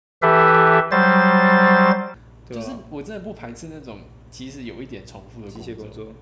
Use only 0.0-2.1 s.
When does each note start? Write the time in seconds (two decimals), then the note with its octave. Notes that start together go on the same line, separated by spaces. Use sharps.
0.22 E3 G4 A4 B4 E5
0.91 F#3 G3 C5 A6